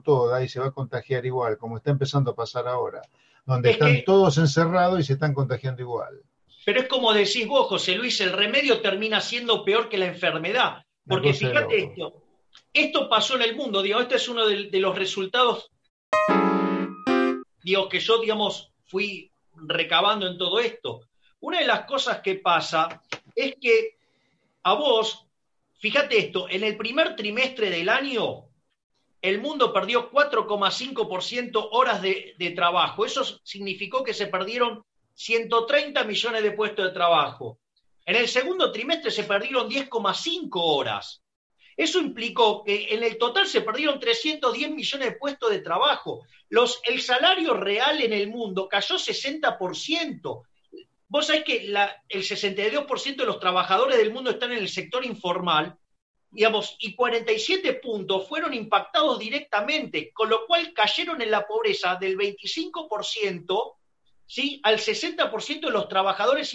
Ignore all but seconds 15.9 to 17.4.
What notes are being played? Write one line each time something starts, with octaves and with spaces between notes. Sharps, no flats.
D#5 C6 D#6
F#3 G3 C#4 E4 G#4 A4
C4 F4 G4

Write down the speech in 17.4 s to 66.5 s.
digo, que yo, digamos, fui recabando en todo esto. Una de las cosas que pasa es que a vos, fíjate esto, en el primer trimestre del año, el mundo perdió 4,5% horas de, de trabajo. Eso significó que se perdieron 130 millones de puestos de trabajo. En el segundo trimestre se perdieron 10,5 horas. Eso implicó que en el total se perdieron 310 millones de puestos de trabajo. El salario real en el mundo cayó 60%. Vos sabés que el 62% de los trabajadores del mundo están en el sector informal, digamos, y 47 puntos fueron impactados directamente, con lo cual cayeron en la pobreza del 25%, ¿sí? al 60% de los trabajadores